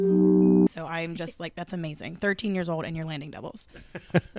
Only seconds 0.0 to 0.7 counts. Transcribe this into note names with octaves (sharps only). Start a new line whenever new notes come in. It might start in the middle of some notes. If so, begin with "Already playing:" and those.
Already playing: F#3 G4
B3 D#4
F#3
B3 D#4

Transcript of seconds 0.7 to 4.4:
So I'm just like, that's amazing. 13 years old and you're landing doubles.